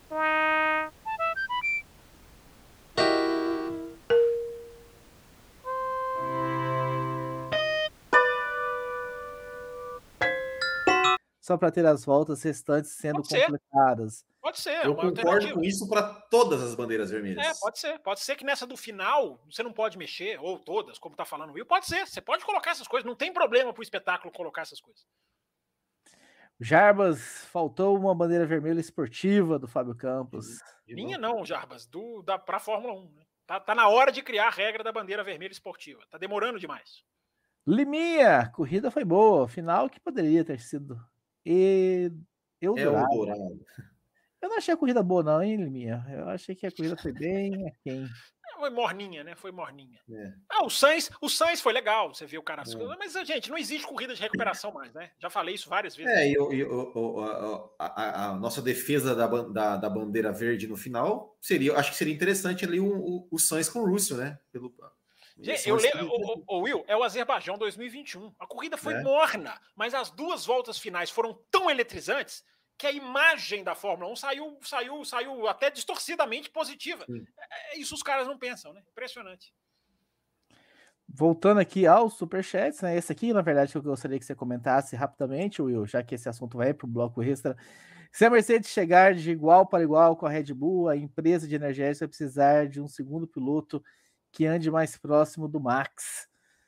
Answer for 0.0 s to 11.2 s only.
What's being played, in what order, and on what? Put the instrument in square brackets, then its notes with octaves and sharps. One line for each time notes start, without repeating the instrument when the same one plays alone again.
[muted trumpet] D#4
[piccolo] A5
E5
G6
B5
D7
[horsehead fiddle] E4 [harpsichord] F#4 G4 [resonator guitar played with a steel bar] A#4 D#5 E5
[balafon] A#4
[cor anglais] C5
[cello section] C3 E4
[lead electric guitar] D#5
[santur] B4 D5
[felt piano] C5 G#6 B6
[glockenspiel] F6 A6
[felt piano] F#4 F#5 [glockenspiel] C6 B6 E7
[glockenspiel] D6 E6 D#7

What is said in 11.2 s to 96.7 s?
só para ter as voltas restantes sendo pode completadas. Ser. Pode ser. Eu concordo com isso para todas as bandeiras vermelhas. É, pode ser. Pode ser que nessa do final você não pode mexer, ou todas, como está falando o Will. Pode ser. Você pode colocar essas coisas. Não tem problema para o espetáculo colocar essas coisas. Jarbas, faltou uma bandeira vermelha esportiva do Fábio Campos. Minha não, Jarbas, do, da, para a Fórmula 1. Né? Tá, tá na hora de criar a regra da bandeira vermelha esportiva. Tá demorando demais. Liminha, corrida foi boa. Final que poderia ter sido e eu é Dourado. Eu não achei a corrida boa, não, hein, Liminha? Eu achei que a corrida foi bem aquém. Foi morninha, né? Foi morninha. É. Ah, o Sainz, o Sainz foi legal, você viu o cara. É. Mas, gente, não existe corrida de recuperação mais, né? Já falei isso várias vezes. É, e, e o, a, a, a, nossa defesa da, da, da, bandeira verde no final seria, acho que seria interessante ali o, o, o Sainz com o Russell, né? Pelo, Gente, eu lembro, o, o, Will, é o Azerbaijão 2021. A corrida foi é. morna, mas as duas voltas finais foram tão eletrizantes que a imagem da Fórmula 1 saiu, saiu, saiu até distorcidamente positiva. É, é, isso os caras não pensam, né? Impressionante. Voltando aqui aos superchats, né? Esse aqui, na verdade, que eu gostaria que você comentasse rapidamente, Will, já que esse assunto vai para o bloco extra. Se a Mercedes chegar de igual para igual com a Red Bull, a empresa de energética vai precisar de um segundo piloto que ande mais próximo do Max.